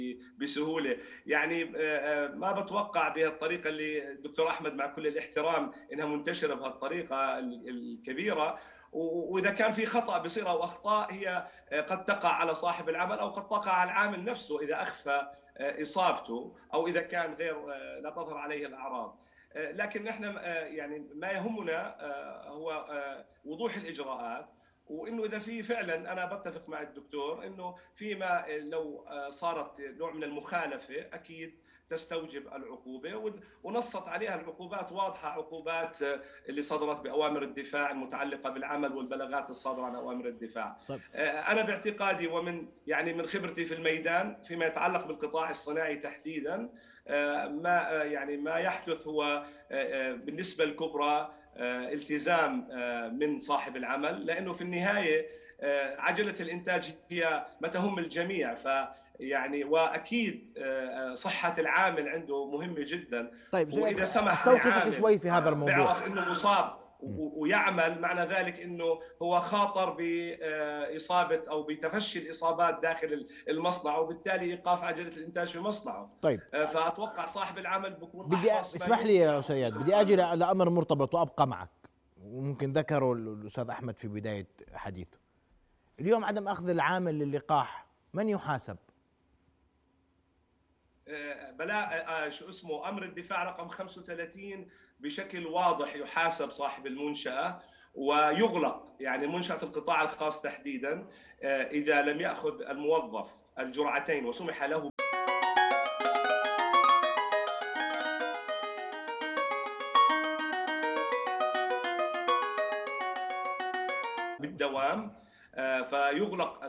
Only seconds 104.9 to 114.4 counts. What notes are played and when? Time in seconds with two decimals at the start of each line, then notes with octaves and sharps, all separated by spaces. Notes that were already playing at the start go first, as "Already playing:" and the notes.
104.99 C#5
105.13 F#4
105.27 C#5 B5
105.42 F#4 A#5
105.56 F#4 G#5
105.71 C#5 F5
105.85 D#5
106.00 G#4 F5
106.15 G#4
106.24 F#5
106.29 D#5
106.44 G#4 G#5
106.58 F4 A#5
106.73 C#5 C#6
106.84 D#6
106.88 F4 C#6
107.03 D#5 C#6
107.17 G#4 B5
107.32 G#4 D#5
107.47 D#5 F5
107.61 G#4 F#5
107.75 D#4 G#5
107.90 D#5 F5
108.00 D#4 F#5
108.20 B4 F5
108.34 G#4
108.48 D#5
108.63 G#4
108.77 F#4
108.92 D#4
109.08 A#4
109.21 D#4
109.37 C#5
109.51 G#4
109.66 G#4
109.80 C#5
109.94 A#4 C#6
110.09 D#4
110.24 D#5
110.39 D#4
110.52 F#4
110.67 D#4
110.83 A#4
110.96 C#5
111.12 B4
111.26 F#4
111.40 D#5
111.54 F#4
111.70 B4
111.84 F4
111.99 D#5
112.14 F4
112.28 B4 C#6
112.42 G#4
112.58 D#5
112.72 G#4
112.87 C#5
113.01 F#4
113.16 F#4
113.30 C#5
113.45 C#5
113.60 F#4
113.74 F#4
113.89 C#5
114.03 A#4
114.17 F4